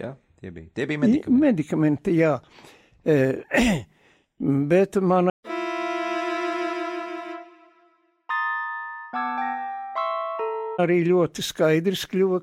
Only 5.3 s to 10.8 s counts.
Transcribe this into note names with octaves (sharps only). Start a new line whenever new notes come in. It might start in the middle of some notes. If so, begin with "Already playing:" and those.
E4 F4
A#5 C6 D#6 A6
B3 F#5 A5 D6 E6 G#6
G5 A#6
E5 C6 C#6 E6
A4 A#5